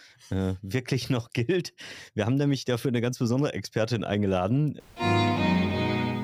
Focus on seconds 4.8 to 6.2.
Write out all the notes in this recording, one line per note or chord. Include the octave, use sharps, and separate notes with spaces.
G#2 D#3 F#3 B3 F4 A#5
F#2 D#3 G#3 D#4
B2 G#3 D#4